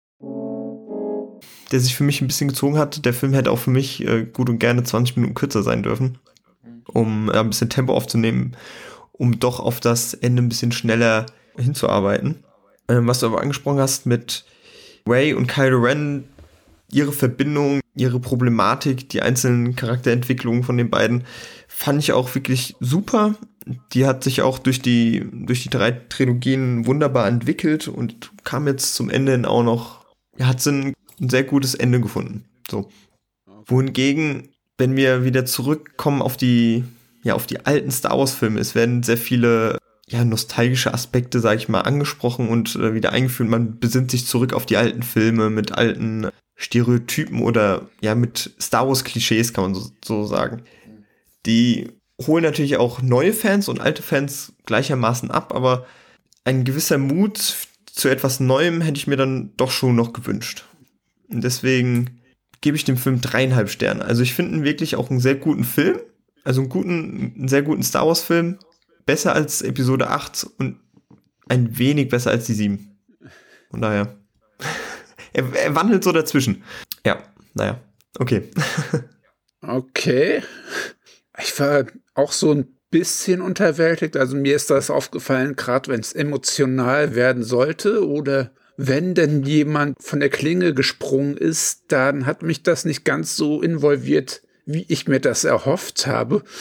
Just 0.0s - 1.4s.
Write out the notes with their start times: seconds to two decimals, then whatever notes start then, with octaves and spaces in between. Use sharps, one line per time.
0.22 C3 A3 C#4
0.88 G3 A3 C4 D#4 G#4